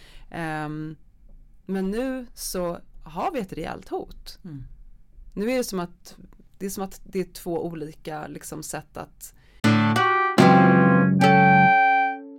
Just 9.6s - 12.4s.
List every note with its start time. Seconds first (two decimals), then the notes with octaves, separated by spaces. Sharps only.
9.64 A2 D3 D4
9.96 F#4 G4
10.38 C#2 F#2 E3 F3 C4 C#4
11.21 C#4 A4 G5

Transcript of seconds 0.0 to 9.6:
Um, men nu så har vi ett rejält hot. Mm. Nu är det som att det är som att det är två olika liksom, sätt att